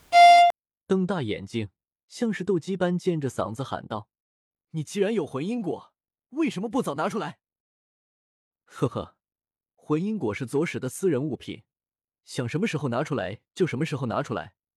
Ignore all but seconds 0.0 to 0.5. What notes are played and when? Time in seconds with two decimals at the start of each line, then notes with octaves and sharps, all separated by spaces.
0.12 F5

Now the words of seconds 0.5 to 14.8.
瞪大眼睛，像是斗鸡般尖着嗓子喊道：“你既然有魂因果，为什么不早拿出来？”呵呵，魂因果是左使的私人物品，想什么时候拿出来就什么时候拿出来，